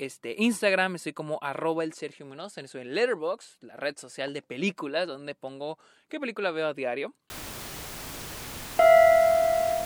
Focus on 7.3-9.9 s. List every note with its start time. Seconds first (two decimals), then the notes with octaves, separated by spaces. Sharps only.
8.79 E5 F5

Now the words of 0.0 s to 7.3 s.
este, Instagram, estoy como arroba el Sergio Muñoz, estoy en Letterboxd, la red social de películas, donde pongo qué película veo a diario.